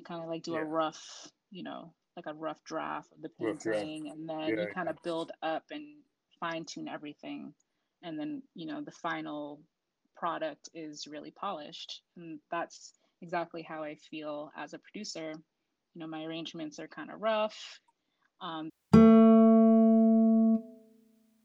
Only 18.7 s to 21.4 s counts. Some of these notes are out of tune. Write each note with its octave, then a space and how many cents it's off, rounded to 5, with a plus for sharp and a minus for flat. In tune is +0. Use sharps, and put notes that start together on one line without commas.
A3 +30